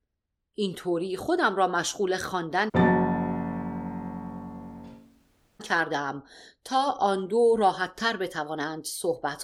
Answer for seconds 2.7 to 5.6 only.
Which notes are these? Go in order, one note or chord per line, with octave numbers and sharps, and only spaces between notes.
F#1 F3 F#3 A6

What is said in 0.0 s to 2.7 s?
اینطوری خودم را مشغول خواندن